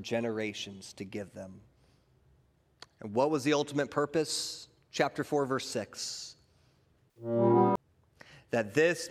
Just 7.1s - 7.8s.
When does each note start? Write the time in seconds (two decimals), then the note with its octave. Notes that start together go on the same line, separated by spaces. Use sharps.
7.18 A#2
7.35 G3
7.45 C#4
7.51 G3 B3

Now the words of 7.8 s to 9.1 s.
That this